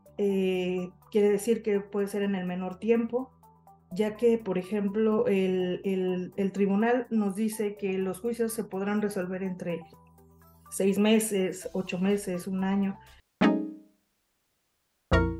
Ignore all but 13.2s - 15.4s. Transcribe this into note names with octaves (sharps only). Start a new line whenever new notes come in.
F#3 G#3 A3 C#4 D#4 G#4
A#1 F2 E4 A#4 C#6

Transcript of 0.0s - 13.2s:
eh, quiere decir que puede ser en el menor tiempo, ya que, por ejemplo, el, el, tribunal nos dice que los juicios se podrán resolver entre seis meses, ocho meses, un año.